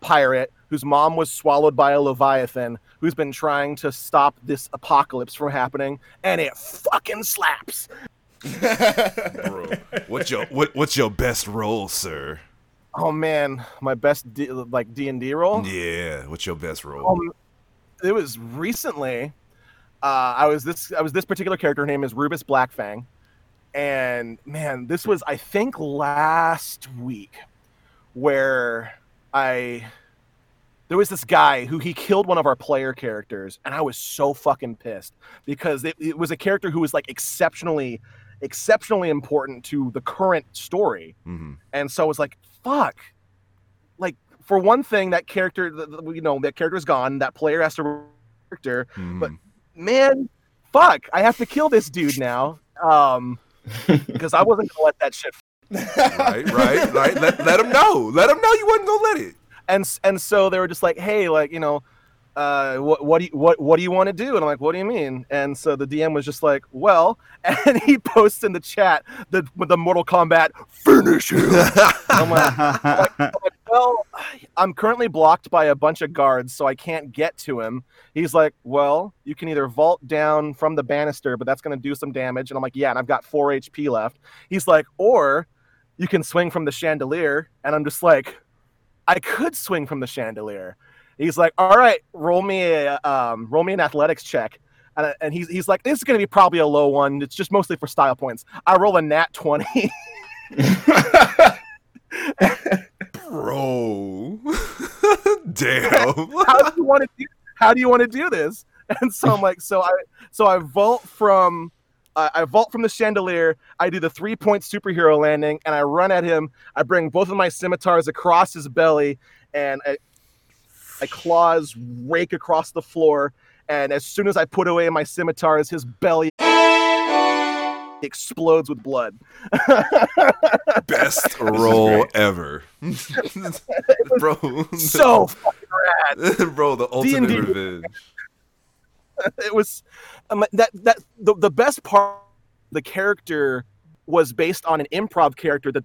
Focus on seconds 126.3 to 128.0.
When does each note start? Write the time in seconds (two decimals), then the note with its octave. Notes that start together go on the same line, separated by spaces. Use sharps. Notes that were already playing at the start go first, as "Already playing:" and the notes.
126.41 E4 A4 E5
127.07 D4 F#4 B4 F#5